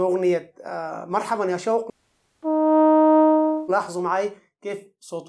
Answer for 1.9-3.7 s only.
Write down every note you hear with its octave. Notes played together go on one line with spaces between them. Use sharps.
D#4